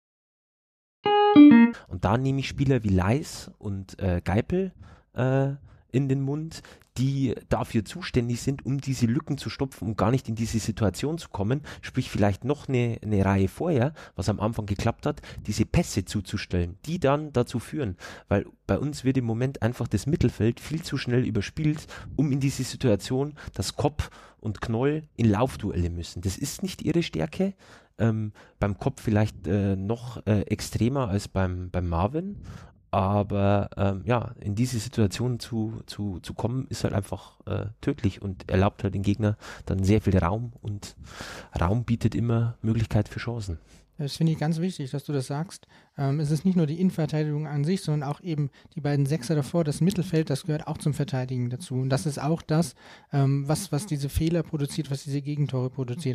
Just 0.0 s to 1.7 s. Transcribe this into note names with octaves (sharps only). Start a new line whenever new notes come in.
G#4
D4
A#3